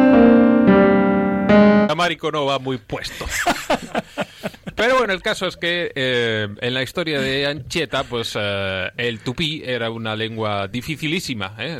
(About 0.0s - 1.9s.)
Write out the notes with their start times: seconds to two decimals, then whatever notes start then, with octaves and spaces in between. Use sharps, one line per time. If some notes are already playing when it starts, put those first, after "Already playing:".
Already playing: G3 C4 D4
0.13 A#3
0.67 G3
1.49 G#3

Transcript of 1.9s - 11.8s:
amárico no va muy puesto. Pero bueno, el caso es que eh, en la historia de Anchieta, pues eh, el tupí era una lengua dificilísima, ¿eh?